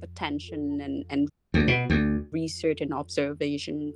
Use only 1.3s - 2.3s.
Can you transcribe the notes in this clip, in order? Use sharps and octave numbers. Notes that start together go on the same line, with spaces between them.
D2
B2
D2